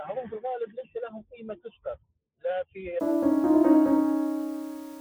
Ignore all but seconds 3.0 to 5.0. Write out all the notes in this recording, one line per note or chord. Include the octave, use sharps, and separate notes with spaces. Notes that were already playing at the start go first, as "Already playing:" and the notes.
D4 E4
C#4 D#4
D#4 F4
E4
C#4 D#4
C#4 D#4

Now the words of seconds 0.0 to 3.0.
هم في الغالب ليس لهم قيمة تذكر لا في